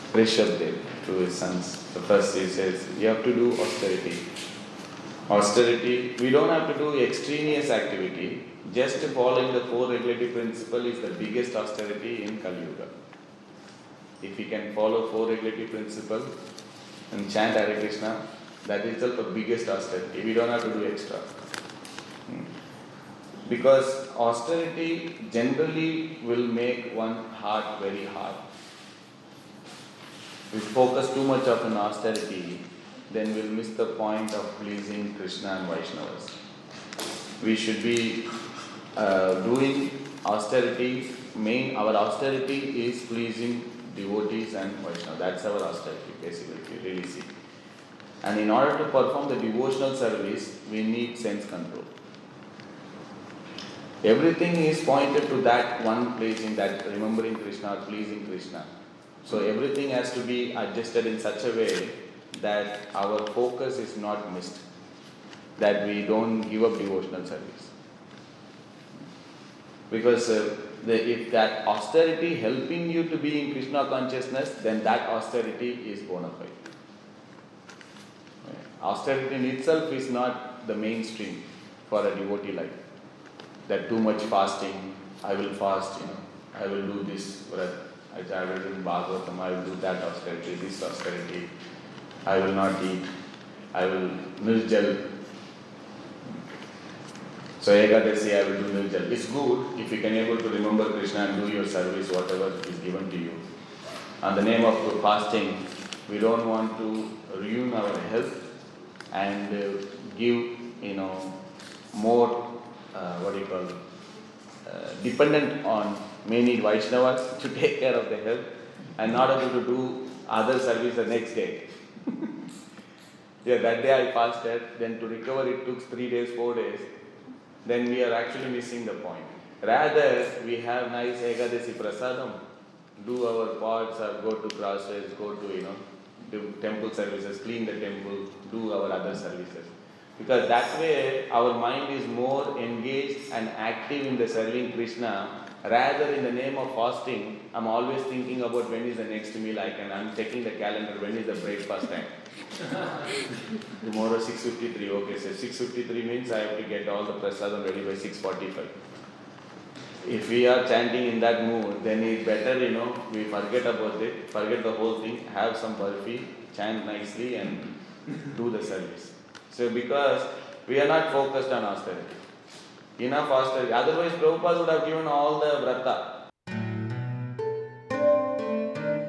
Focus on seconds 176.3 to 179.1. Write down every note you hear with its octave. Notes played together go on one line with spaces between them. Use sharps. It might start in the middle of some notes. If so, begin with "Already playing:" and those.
A2 F#3
B2
A4
C4 D4
A3
D#3 D4